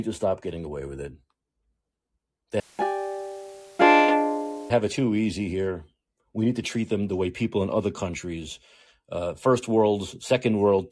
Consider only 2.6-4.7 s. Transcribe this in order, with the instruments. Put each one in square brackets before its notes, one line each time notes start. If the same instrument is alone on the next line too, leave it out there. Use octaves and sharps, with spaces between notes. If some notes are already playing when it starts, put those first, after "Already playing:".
[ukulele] G4 D5 G#5
[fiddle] D4 [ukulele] F4 G#4 C5 D#5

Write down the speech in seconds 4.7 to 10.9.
have it too easy here. We need to treat them the way people in other countries, uh, first world, second world,